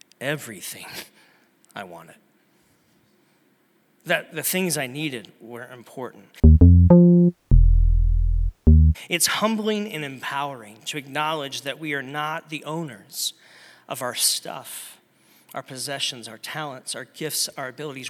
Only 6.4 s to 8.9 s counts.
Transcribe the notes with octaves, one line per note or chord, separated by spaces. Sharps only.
D#2
F2
F3
E1
D#2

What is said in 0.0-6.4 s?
everything. I wanted. That the things I needed were important.